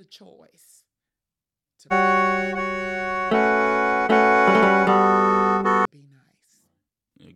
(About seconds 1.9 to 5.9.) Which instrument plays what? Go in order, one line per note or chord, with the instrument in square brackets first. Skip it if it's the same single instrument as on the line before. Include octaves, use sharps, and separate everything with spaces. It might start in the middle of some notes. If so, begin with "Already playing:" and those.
Already playing: [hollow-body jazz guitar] G3 [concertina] F#4 C#5 F#5
[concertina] F#4 C#5 F#5
[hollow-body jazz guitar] A3 [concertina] C#4 F#4 B4 F#5
[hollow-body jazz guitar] A3 [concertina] C#4 F#4 B4 F#5
[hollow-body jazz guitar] G3
A3
G3
[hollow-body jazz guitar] G3 [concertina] B3 F#4 A4
[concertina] B3 F#4 A4